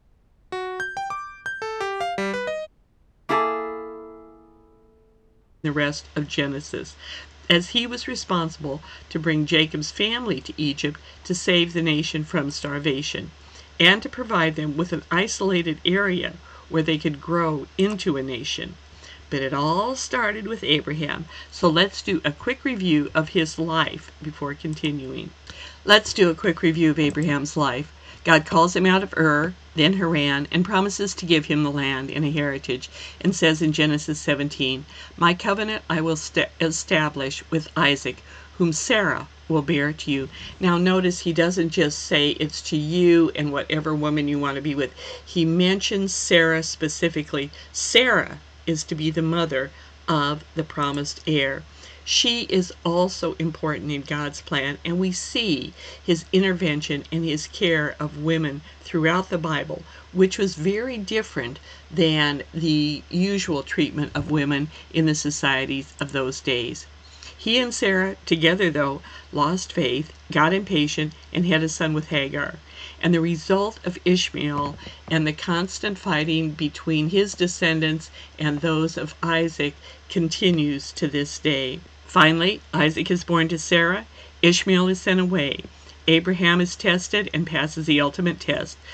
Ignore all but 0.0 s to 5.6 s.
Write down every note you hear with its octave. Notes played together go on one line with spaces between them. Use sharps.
F#4
G6
G5
D6
G6
A4
G4
F5
G3
B4
D#5
A#3 E4 G#4 A4 F5